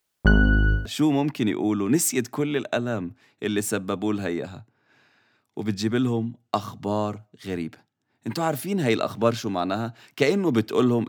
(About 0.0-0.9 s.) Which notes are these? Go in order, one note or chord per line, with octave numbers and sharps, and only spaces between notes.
G#1 F#6